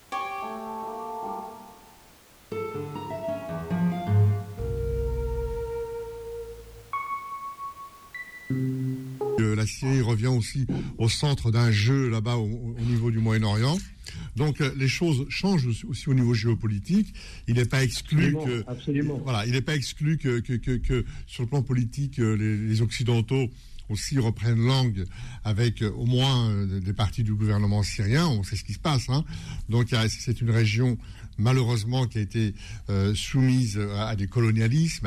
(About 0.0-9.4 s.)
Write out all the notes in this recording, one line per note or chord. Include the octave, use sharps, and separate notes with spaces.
G4 C#5 G#5
A3
A3 A#3
G3 A#4
A4
D3
A#5
E5
C#4
E2
F3
F5
G#2
F#1 B1 A#4
A1
C#6
B6
C3
G#4